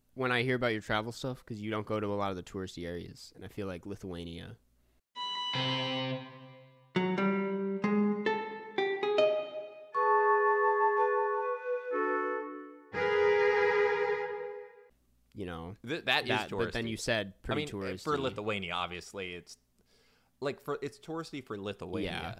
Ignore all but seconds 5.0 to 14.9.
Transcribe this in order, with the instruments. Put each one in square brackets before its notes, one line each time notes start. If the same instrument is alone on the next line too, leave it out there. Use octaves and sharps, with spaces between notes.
[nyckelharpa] B5
[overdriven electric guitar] C3 C5
[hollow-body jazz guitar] F#3
G3
G#3
A4
G4
G#4
D#5
[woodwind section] G#4 A5 [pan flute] B4 [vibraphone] C#6
[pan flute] B4
[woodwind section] D4 F#4 A4
[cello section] G#4 A#4 B4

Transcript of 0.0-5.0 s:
when I hear about your travel stuff cuz you don't go to a lot of the touristy areas and I feel like Lithuania